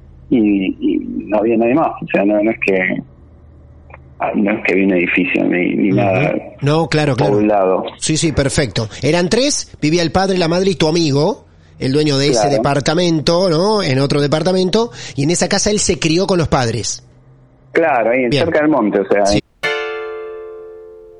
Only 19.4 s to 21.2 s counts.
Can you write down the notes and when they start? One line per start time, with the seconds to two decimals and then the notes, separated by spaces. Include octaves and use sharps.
19.63 F4 A4 C5 D5 F5 F#5